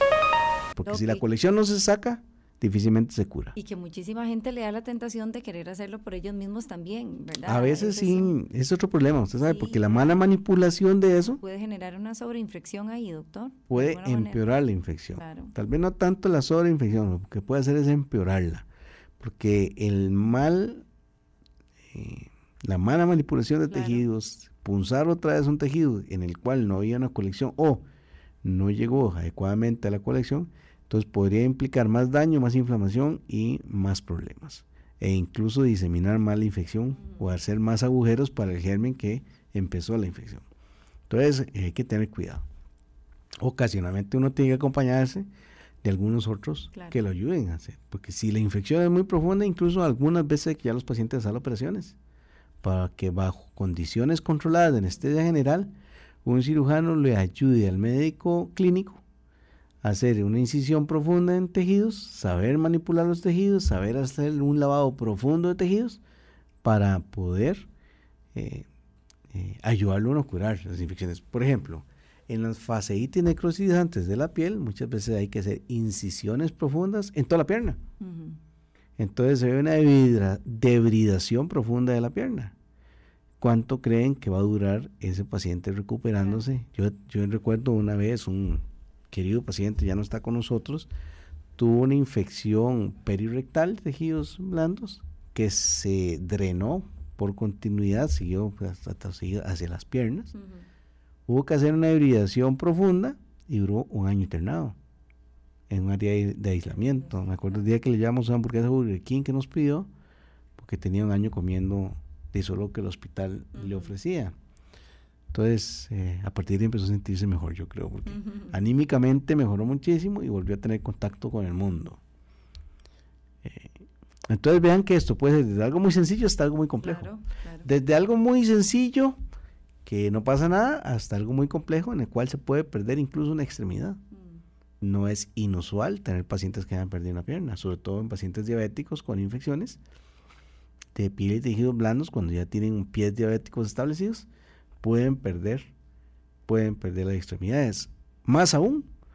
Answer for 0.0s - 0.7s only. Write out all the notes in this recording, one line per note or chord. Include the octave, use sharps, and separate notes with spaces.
C#5
D#5
D#6
A#5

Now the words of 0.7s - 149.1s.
Porque si la colección no se saca, difícilmente se cura. Y que muchísima gente le da la tentación de querer hacerlo por ellos mismos también, ¿verdad? A veces sí, es otro problema, usted sabe, porque la mala manipulación de eso puede generar una sobreinfección ahí, doctor. Puede empeorar la infección. Tal vez no tanto la sobreinfección, lo que puede hacer es empeorarla, porque el mal, eh, la mala manipulación de tejidos, punzar otra vez un tejido en el cual no había una colección o no llegó adecuadamente a la colección, entonces podría implicar más daño, más inflamación y más problemas. E incluso diseminar más la infección o hacer más agujeros para el germen que empezó la infección. Entonces hay que tener cuidado. Ocasionalmente uno tiene que acompañarse de algunos otros que lo ayuden a hacer. Porque si la infección es muy profunda, incluso algunas veces que ya los pacientes hacen operaciones, para que bajo condiciones controladas de anestesia general, un cirujano le ayude al médico clínico hacer una incisión profunda en tejidos, saber manipular los tejidos, saber hacer un lavado profundo de tejidos para poder eh, eh, ayudarlo a curar las infecciones. Por ejemplo, en las faseitis necrosizantes de la piel, muchas veces hay que hacer incisiones profundas en toda la pierna. Entonces se ve una debridación profunda de la pierna cuánto creen que va a durar ese paciente recuperándose. Yo, yo recuerdo una vez un querido paciente, ya no está con nosotros, tuvo una infección perirectal, tejidos blandos, que se drenó por continuidad, siguió hasta, hacia las piernas. Hubo que hacer una hibridación profunda y duró un año internado en un área de, aislamiento. Me acuerdo el día que le llamamos a hamburguesa Burger King que nos pidió, porque tenía un año comiendo de solo lo que el hospital le ofrecía. Entonces, eh, a partir de ahí empezó a sentirse mejor, yo creo, porque anímicamente mejoró muchísimo y volvió a tener contacto con el mundo. Eh, entonces vean que esto puede ser desde algo muy sencillo hasta algo muy complejo. Desde algo muy sencillo, que no pasa nada, hasta algo muy complejo en el cual se puede perder incluso una extremidad. Mm. No es inusual tener pacientes que hayan perdido una pierna, sobre todo en pacientes diabéticos con infecciones de piel y tejidos blandos, cuando ya tienen pies diabéticos establecidos pueden perder, pueden perder las extremidades. Más aún,